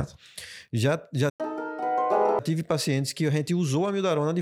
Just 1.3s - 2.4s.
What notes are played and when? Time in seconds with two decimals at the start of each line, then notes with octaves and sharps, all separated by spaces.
1.40 D#4 A4
1.58 A#4
1.79 B4 F#5
1.97 C5
2.10 G3 G#3 A#4 B4
2.25 E4 A4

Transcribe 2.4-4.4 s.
tive pacientes que a gente usou a amildarona de